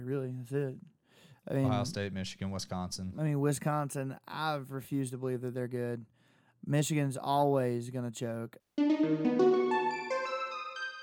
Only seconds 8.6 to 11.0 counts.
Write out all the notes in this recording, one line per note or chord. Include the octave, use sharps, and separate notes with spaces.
D4
D#4
D#3
B3
F#4
C#6
A5
D7
C5
E6
D#6
G6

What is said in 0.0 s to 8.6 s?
Really, that's it. I mean, Ohio State, Michigan, Wisconsin. I mean, Wisconsin. I've refused to believe that they're good. Michigan's always going to choke.